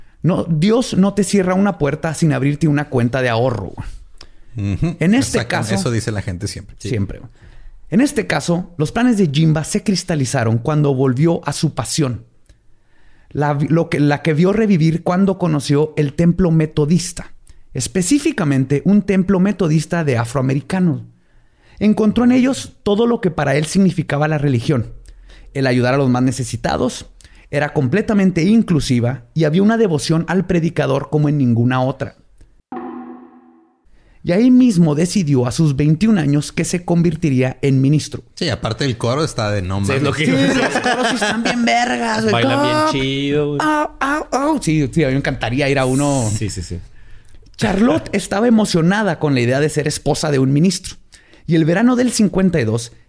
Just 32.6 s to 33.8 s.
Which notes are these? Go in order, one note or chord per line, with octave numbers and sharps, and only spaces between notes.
B3 E4